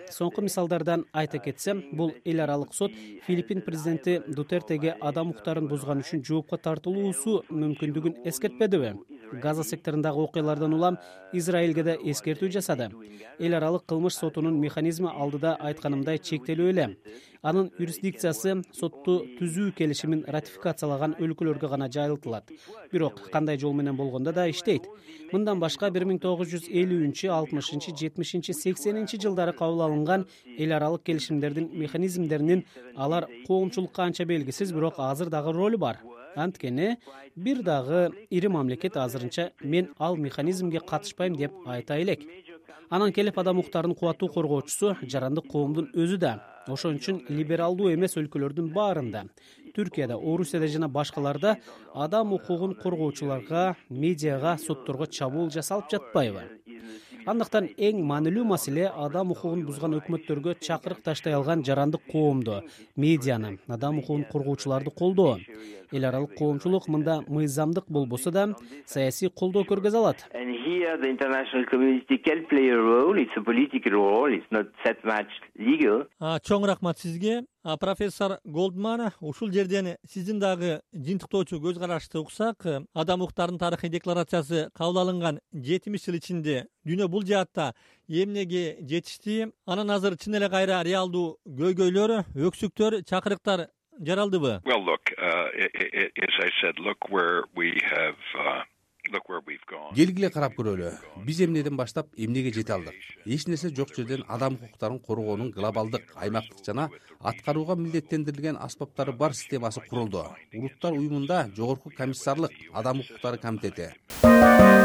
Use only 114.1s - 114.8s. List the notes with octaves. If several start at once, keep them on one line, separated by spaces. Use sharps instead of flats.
A#3 C5 D#5
D5 F#5
G3 C5 D#5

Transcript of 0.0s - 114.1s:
Соңку мисалдардан айта кетсем бул эл аралык сот филиппин президенти дутертеге адам укуктарын бузган үчүн жоопко тартылуусу мүмкүндүгүн эскертпедиби газа секторундагы окуялардан улам израилге да эскертүү жасады. Эл аралык кылмыш сотунун механизми алдыда айтканымдай чектелүү эле анын юрисдикциясы сотту түзүү келишимин ратификациялаган өлкөлөргө гана жайылтылат. Бирок кандай жол менен болгондо да иштейт. Мындан башка бир миң тогуз жүз элүүнчү алтымышынчы жетимишинчи сексенинчи жылдары кабыл алынган эл аралык келишимдердин механизмдеринин алар коомчулукка анча белгисиз бирок азыр дагы ролу бар анткени бир дагы ири мамлекет азырынча мен ал механизмге катышпайм деп айта элек. Анан келип адам укуктарынын кубаттуу коргоочусу жарандык коомдун өзү да. Ошон үчүн либералдуу эмес өлкөлөрдүн баарында түркияда орусияда жана башкаларда адам укугун коргоочуларга медиага сотторго чабуул жасалып жатпайбы андыктан эң маанилүү маселе адам укугун бузган өкмөттөргө чакырык таштай алган жарандык коомду медианы. Адам укугун коргоочуларды колдоо. Эл аралык коомчулук мында мыйзамдык болбосо да саясий колдоо көргөзө алат. Чоң рахмат сизге профессор голдман ушул жерден сиздин дагы жыйынтыктоочу көз карашты уксак адам укуктарынын тарыхый декларациясы кабыл алынган жетимиш жыл ичинде дүйнө бул жаатта эмнеге жетишти анан азыр чын эле кайра реалдуу көйгөйлөр өксүктөр чакырыктар жаралдыбы? Келгиле карап көрөлү биз эмнеден баштап эмнеге жете алдык? Эч нерсе жок жерден адам укуктарын коргоонун глобалдык аймактык жана аткарууга милдеттендирилген аспаптары бар системасы курулду. Улуттар уюмунда жогорку комиссарлык адам укуктары комитети